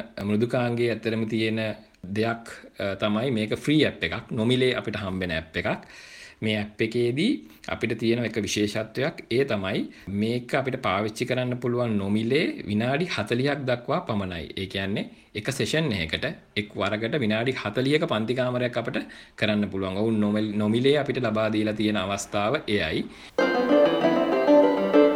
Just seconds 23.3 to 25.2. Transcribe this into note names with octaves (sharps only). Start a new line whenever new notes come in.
C4 F4 C5
B3
D4 A4 D5
E3
B3 E4
C4
G4 C5
D4
F4 B4
G3
D4 A4 C5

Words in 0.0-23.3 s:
මෘදුකාංගයේ ඇත්තරම තියෙන දෙයක් තමයි මේක ෆ්‍රී ඇප් එකක් නොමිලේ අපිට හම්බෙන ඇප් එකක්. මේ ඇප් එකේදී අපිට තියෙන එක විශේෂත්වයක් ඒ තමයි මේක අපිට පාවිච්චි කරන්න පුළුවන් නොමිලේ විනාඩි 40ක් දක්වා පමණයි. ඒ කියන්නේ එක සෙෂන් එකකට එක් වරකට විනාඩි 40ක පන්ති කාමරයක් අපිට කරන්න පුළුවන්. ඔවුන් නොමිලේ අපිට ලබා දීලා තියෙන අවස්ථාව එයයි.